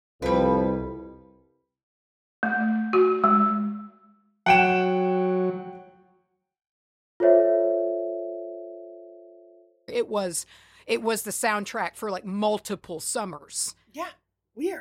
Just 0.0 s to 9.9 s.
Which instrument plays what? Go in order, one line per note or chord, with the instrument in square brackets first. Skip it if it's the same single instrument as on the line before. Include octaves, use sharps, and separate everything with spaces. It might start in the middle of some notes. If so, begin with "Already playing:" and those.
[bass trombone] C2 [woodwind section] F2 [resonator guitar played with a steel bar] G3 B4
[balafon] A3
F#4
G#3
[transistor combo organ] F#3 [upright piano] F#5 G5 E7
[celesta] F4 A4 C5 C#5 E5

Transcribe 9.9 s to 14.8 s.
It was it was the soundtrack for like multiple summers. Yeah. Weird.